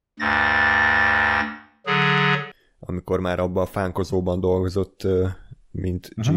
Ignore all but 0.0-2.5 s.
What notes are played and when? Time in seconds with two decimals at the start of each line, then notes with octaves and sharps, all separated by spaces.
0.20 D2 G2 A6 A#6
1.86 D3 F#3 G#4